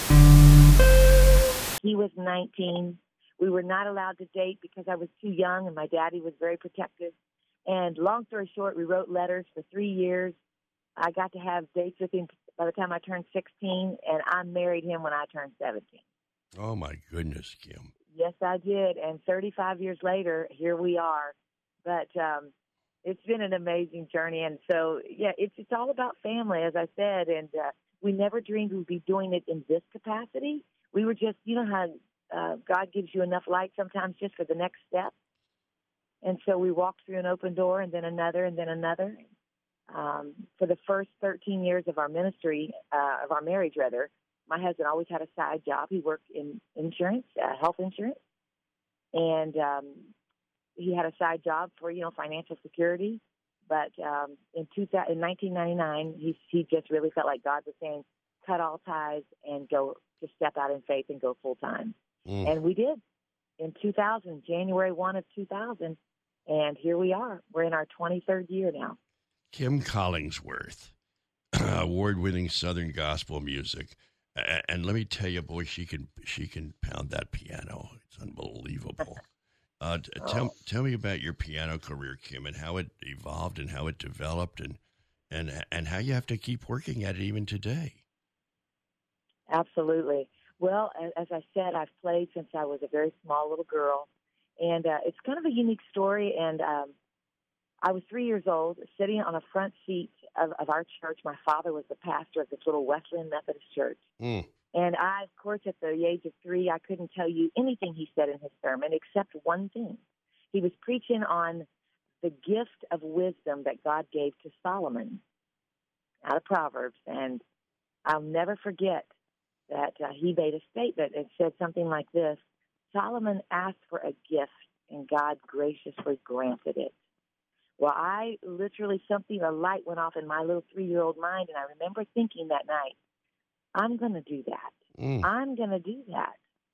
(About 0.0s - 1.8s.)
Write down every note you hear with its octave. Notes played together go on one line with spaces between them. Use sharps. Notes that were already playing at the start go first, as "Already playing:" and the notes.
F#1 D3
C5